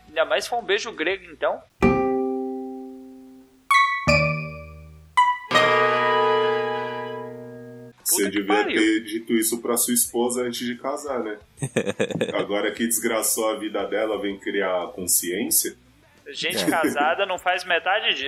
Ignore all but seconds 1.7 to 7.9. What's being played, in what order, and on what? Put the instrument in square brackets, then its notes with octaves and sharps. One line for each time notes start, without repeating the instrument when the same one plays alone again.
[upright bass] C4 [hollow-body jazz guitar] G4
[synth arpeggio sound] C#6 B6
D#2 D5 D7 D#7
B5
[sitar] B2 A#3 D#5 [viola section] A4 G#5 B5